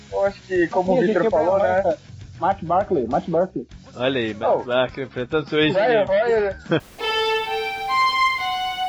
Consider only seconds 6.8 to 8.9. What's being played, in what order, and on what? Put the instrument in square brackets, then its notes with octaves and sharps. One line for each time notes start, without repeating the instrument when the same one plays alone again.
[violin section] A4
G5
C6
F#5